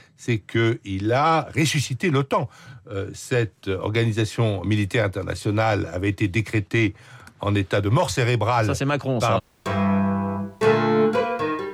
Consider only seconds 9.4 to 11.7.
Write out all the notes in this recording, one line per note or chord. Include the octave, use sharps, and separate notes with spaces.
G2 E3
A#2 D3 A3
A#3 B4
D#3
G3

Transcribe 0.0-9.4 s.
c'est qu'il a ressuscité l'OTAN. Euh, cette organisation militaire internationale avait été décrétée en état de mort cérébrale ça, Macron, par ça.